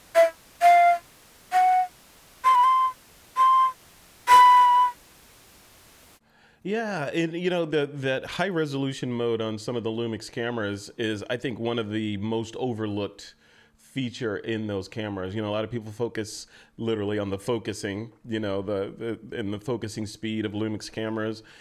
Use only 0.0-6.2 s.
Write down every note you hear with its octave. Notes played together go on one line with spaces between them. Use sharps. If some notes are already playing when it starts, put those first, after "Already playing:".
E5
F5
F#5
C6
B5
C6
C6
B5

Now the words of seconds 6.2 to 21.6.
Yeah, and you know the that high resolution mode on some of the Lumix cameras is, I think, one of the most overlooked feature in those cameras. You know, a lot of people focus literally on the focusing, you know, the, the and the focusing speed of Lumix cameras,